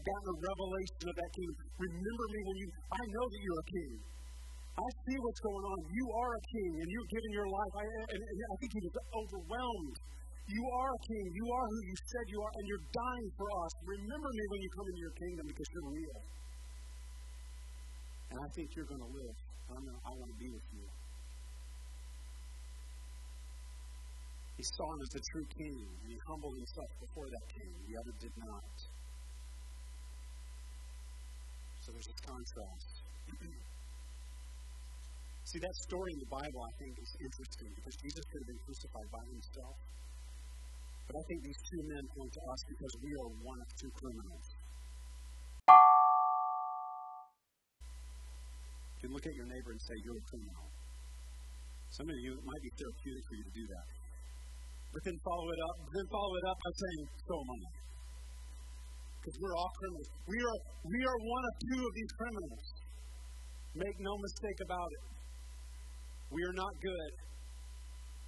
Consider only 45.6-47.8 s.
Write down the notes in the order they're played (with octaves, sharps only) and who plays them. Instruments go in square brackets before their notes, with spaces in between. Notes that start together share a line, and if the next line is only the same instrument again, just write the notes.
[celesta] F#5 A5 C#6 D6